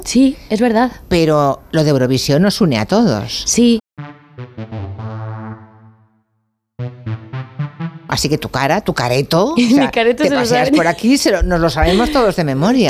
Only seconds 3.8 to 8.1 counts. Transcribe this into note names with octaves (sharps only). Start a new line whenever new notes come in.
D3
B2
A2
A2
G2
A2
B2
A2
C3
D3
E3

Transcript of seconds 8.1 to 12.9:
Así que tu cara, tu careto, o Mi careto te se paseas por aquí, se lo- nos lo sabemos todos de memoria.